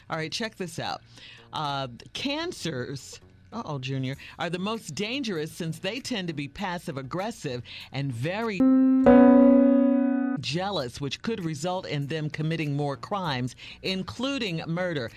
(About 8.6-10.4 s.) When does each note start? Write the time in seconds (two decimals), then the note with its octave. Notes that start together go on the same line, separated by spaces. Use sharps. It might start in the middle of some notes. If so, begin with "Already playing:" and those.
Already playing: C4
9.06 B3 C#4